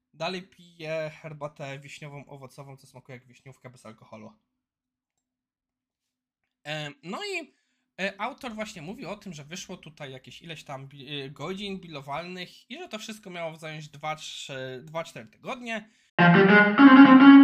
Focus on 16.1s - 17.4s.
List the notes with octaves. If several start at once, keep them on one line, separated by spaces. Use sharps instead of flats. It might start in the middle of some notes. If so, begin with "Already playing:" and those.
F3
G3
G#3
C#4
C4
C#4
C4
C#4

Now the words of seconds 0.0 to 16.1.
dalej piję herbatę wiśniową, owocową, co smakuje jak wiśniówka bez alkoholu. No i autor właśnie mówi o tym, że wyszło tutaj jakieś ileś tam e, godzin bilowalnych i że to wszystko miało zająć 2-4 tygodnie